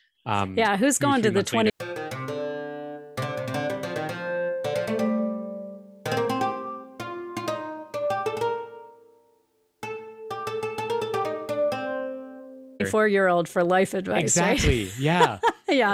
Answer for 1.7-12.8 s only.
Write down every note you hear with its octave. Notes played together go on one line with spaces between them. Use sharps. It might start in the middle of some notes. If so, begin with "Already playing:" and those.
F3
D#3
C3
D3
C3
D3
C3
C3
D3
G3
F3
D#3
F3
D3
F3
A3
G3
D#3
C4
A#3
C4
G4
F4
F4
D#4
D4
G4
A4
A4
A#4
A4
G4
A4
A4
A4
A#4
A4
G4
D#4
D4
C4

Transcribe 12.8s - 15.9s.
24 year old for life advice? right? exactly. Yeah. yeah.